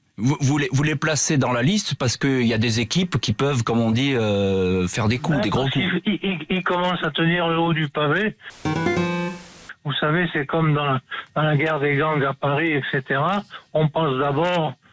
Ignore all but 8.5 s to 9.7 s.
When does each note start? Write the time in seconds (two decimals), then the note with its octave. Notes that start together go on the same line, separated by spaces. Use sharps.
8.65 D#3
8.76 E3
8.86 F4
8.96 F3